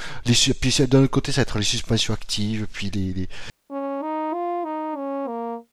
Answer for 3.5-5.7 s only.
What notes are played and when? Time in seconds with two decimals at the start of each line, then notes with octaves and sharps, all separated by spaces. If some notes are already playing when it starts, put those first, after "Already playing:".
3.71 C#4
4.02 D#4
4.34 F4
4.65 D#4
4.96 C#4
5.28 A#3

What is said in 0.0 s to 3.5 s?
Les, puis d'un côté, ça va être les suspensions actives, puis les, les,